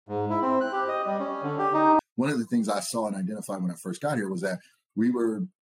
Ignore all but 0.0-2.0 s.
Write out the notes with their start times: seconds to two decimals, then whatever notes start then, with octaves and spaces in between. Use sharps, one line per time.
0.08 G#2
0.30 E4
0.42 C4
0.61 F#6
0.73 G4
0.88 D#5
1.06 G3
1.20 C#4
1.43 D3
1.59 G4
1.74 D#4